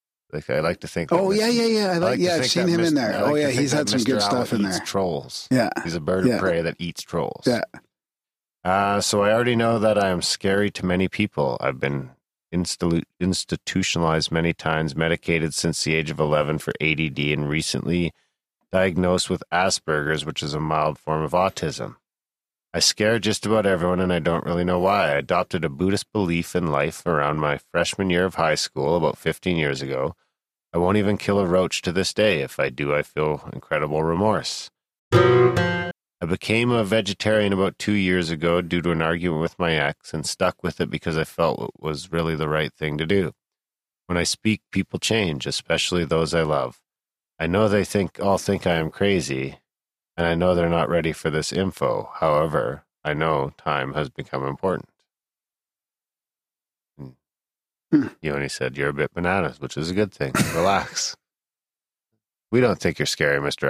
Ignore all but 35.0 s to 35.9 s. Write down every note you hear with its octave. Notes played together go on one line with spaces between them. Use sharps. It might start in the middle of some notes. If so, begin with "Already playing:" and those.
B2 F3 F#3
F3